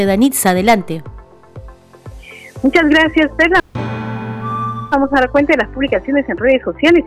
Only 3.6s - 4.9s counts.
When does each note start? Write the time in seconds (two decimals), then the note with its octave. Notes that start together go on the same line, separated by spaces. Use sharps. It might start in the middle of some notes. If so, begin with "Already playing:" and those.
3.75 B1 F2 A#2 G3 A3
4.42 D6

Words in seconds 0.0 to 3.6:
Danitza, adelante. Muchas gracias, Perla.